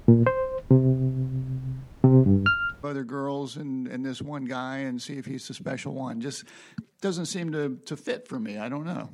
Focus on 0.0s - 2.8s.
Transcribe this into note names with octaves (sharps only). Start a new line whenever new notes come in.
A#2
C5
C3
C3
G2
F6